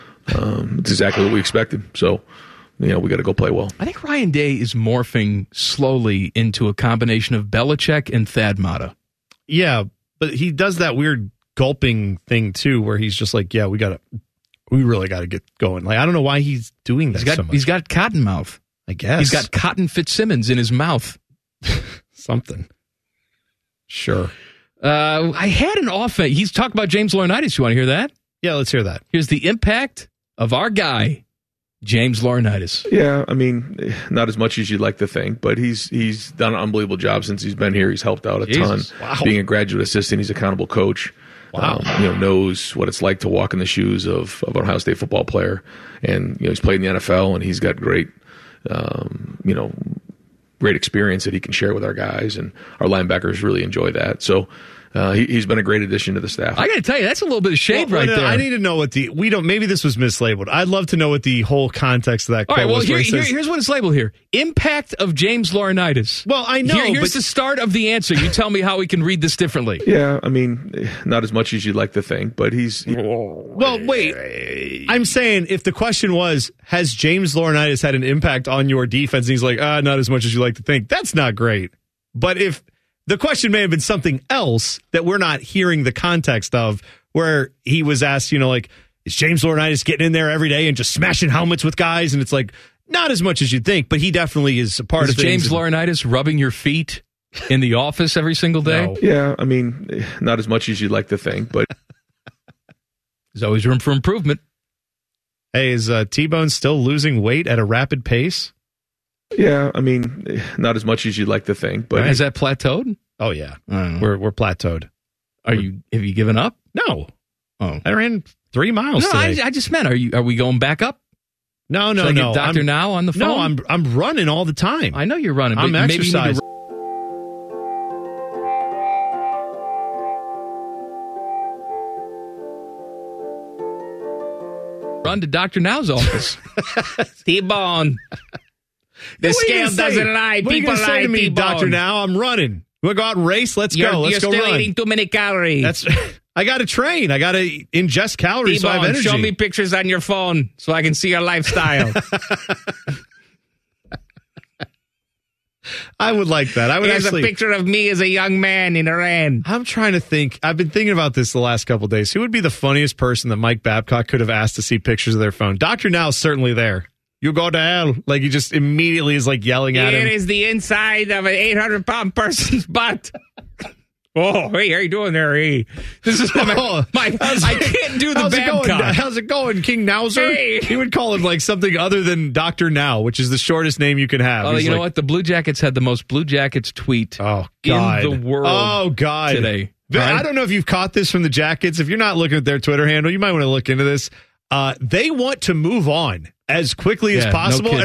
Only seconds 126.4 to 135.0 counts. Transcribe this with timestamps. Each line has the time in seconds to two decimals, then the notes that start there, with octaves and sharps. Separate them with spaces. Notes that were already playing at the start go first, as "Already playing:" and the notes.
Already playing: F3 A3 C4 F4
126.69 A3 C4 F4
127.09 F3
127.50 A3 C4 F4
127.90 F3 C5
128.05 A#4
128.18 C5
128.31 A3 C4 F4
128.60 F5
128.71 G3 D#5
128.93 F5
129.12 C4 F4 F5
129.32 D5
129.52 G3 F4
129.93 C4 F4
130.34 G3
130.75 C4 F4
131.16 G3 G4
131.43 G4
131.56 C4
131.61 F4
131.69 A4
131.97 F3 G4
132.37 A3 D4
132.78 F3
133.19 A3 D4
133.59 F3 A4
133.80 A#4
134.00 A3 D4
134.20 D5
134.40 F3 D#5
134.81 A3 D4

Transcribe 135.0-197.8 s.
run to Doctor Now's office. T-Bone. The What are you lie. What are you People say lie, to me, Doctor? Now I'm running. You want to go out and race? Let's go. Let's go run. Eating too many calories. That's. I got to train. I got to ingest calories. So I have energy. Show me pictures on your phone so I can see your lifestyle. I would like that. I would Here's actually. a picture of me as a young man in Iran. I'm trying to think. I've been thinking about this the last couple of days. Who would be the funniest person that Mike Babcock could have asked to see pictures of their phone? Doctor Now is certainly there. You go to hell. Like he just immediately is like yelling at Here him. is the inside of an 800 pound person's butt. Oh, hey, how you doing there, Hey, This is my, Oh, my I can't do the how's it going? How's it going, King Nowser? Hey. He would call him like something other than Doctor Now, which is the shortest name you can have. Oh, He's you know what? The Blue Jackets had the most Blue Jackets tweet Oh God! in the world. Oh God! today. Right? I don't know if you've caught this from the Jackets. If you're not looking at their Twitter handle, you might want to look into this. Uh, they want to move on as quickly Yeah, as possible kidding.